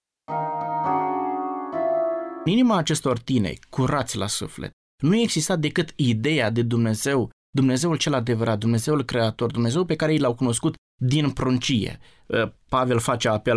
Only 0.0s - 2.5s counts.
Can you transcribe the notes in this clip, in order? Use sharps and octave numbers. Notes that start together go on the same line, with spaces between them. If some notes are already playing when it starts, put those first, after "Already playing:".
D#3 D#4 F5
D#4
C#4 D4 F#4 G#4
E4 F4 E5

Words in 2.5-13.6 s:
inima acestor tineri, curați la suflet, nu exista decât ideea de Dumnezeu, Dumnezeul cel adevărat, Dumnezeul creator, Dumnezeu pe care i l-au cunoscut din pruncie. Uh, Pavel face apel